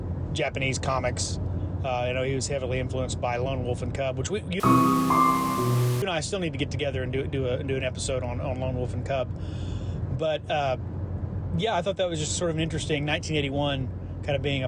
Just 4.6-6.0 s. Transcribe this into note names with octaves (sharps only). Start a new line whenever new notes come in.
C3 E3 C#6 D#6
C6 D6
B2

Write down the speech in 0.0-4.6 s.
Japanese comics. Uh, you know, he was heavily influenced by Lone Wolf and Cub, which we, you